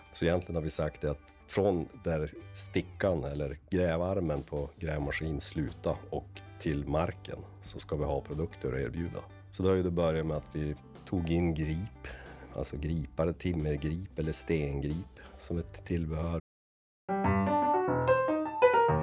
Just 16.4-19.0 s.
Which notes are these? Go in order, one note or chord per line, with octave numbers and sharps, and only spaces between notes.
G3
G2
D4
D4
F#4
E1
C5
D#4
A5
B4
A#4
D#2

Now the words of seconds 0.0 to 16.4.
Så egentligen har vi sagt det att från där stickan eller grävarmen på grävmaskin slutar och till marken så ska vi ha produkter att erbjuda. Så då har ju det börjat med att vi tog in grip, alltså gripare, timmergrip eller stengrip som ett tillbehör.